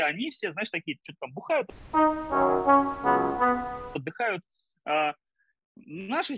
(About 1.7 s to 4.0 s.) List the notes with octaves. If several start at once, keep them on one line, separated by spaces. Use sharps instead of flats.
D#4
F#2 D#3 F#3 C#4
C#4
C#2 C#3 F#3 B3
B3